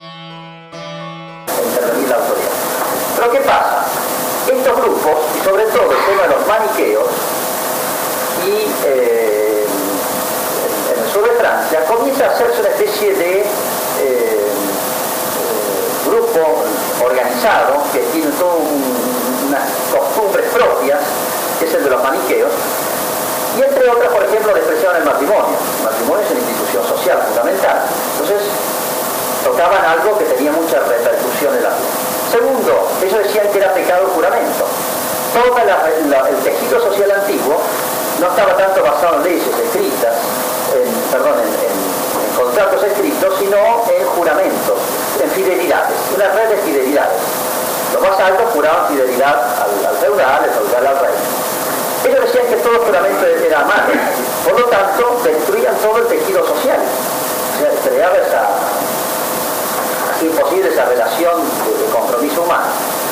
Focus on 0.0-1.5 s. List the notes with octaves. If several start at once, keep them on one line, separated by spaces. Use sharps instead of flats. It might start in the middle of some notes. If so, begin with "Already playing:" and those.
Already playing: E3 C#5
B4
E3 D5
C#5
B4